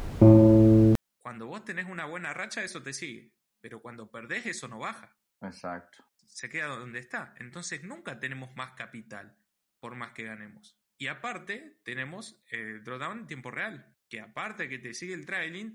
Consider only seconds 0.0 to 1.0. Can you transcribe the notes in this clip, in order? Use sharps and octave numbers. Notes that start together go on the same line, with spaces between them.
A2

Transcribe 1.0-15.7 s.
Cuando vos tenés una buena racha, eso te sigue. Pero cuando perdés, eso no baja. Exacto. Se queda donde está. Entonces nunca tenemos más capital por más que ganemos. Y aparte, tenemos el drawdown en tiempo real que aparte que te sigue el trailing,